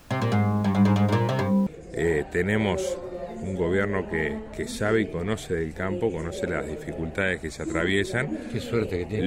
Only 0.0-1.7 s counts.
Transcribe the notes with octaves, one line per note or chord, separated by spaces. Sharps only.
C3
A#2
G#2
G2
G#2
G#2
G#2
G#2
A#2
C3
G2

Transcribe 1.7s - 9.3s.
Eh, tenemos un gobierno que, que, sabe y conoce del campo, conoce las dificultades que se atraviesan. Qué suerte que tiene.